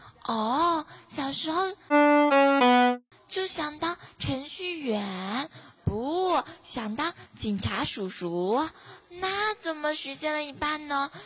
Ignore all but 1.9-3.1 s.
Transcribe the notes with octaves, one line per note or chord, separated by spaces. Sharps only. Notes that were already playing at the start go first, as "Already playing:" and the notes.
Already playing: D4
C#4
B3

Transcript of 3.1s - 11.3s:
就想当程序员，不想当警察叔叔，那怎么实现了一半呢？